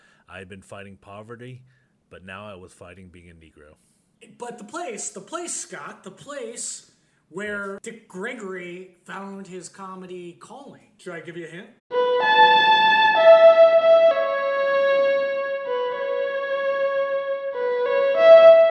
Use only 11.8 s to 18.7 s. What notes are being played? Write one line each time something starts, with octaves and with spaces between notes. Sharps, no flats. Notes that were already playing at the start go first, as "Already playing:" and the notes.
B4
A5
E5
E5
C#5
B4
C#5
B4
C#5
E5